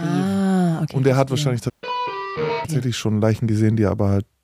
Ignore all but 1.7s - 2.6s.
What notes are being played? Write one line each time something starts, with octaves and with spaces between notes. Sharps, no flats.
B4 B5
G4
D#2 D3 A#4
E5 A#5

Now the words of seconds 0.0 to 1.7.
Ah, okay. Und er hat wahrscheinlich Okay.